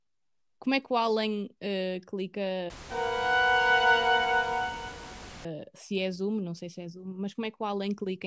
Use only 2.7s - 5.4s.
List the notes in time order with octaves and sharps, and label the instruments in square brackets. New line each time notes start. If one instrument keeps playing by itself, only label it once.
[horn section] A#3 A#4 B4 F#5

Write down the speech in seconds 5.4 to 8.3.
se é Zoom, não sei se é Zoom, mas como é que o além clica